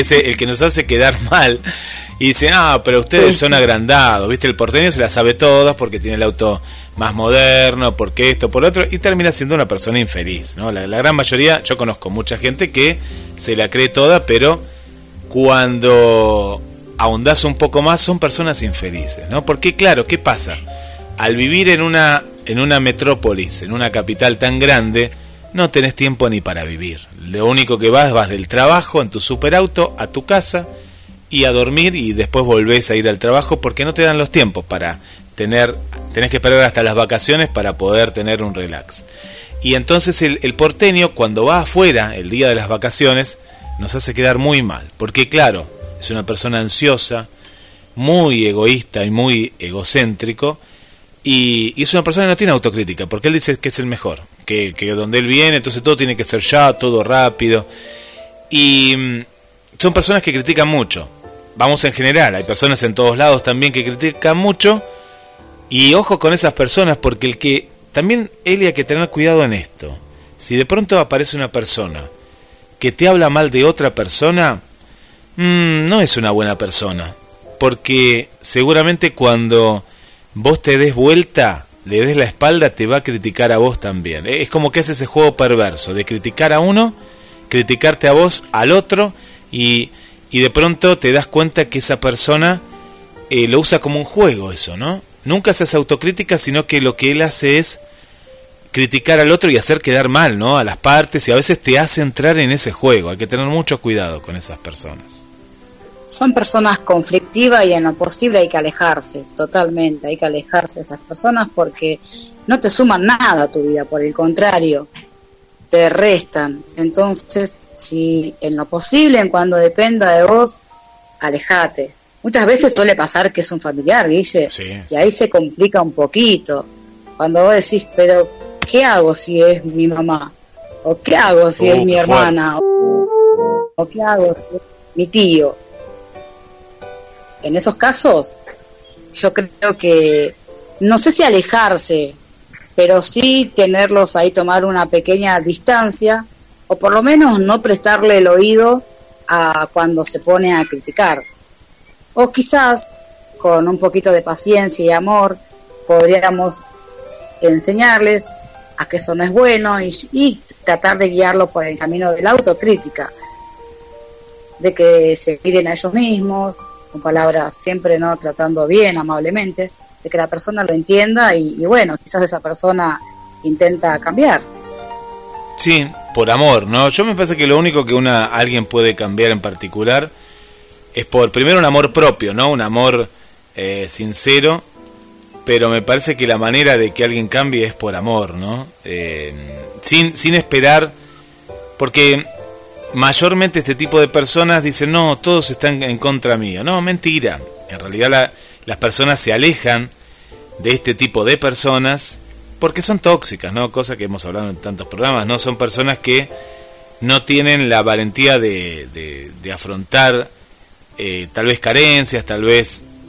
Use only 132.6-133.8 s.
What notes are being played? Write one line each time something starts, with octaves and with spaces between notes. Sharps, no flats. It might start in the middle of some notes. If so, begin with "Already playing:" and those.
Already playing: G4
C#3 G3 A#3
A4
G2 F3 A3 A#4